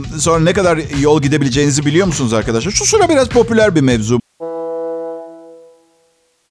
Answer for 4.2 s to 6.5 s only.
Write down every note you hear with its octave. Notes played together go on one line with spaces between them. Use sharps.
E3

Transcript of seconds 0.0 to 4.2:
sonra ne kadar yol gidebileceğinizi biliyor musunuz arkadaşlar? Şu sıra biraz popüler bir mevzu.